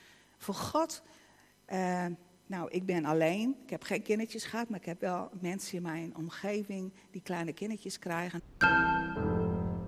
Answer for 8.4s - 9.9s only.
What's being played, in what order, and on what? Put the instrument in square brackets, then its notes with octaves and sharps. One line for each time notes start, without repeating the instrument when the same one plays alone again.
[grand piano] C2 E3 G7 [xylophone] A5 F6 G6
[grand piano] F1 G#2 A4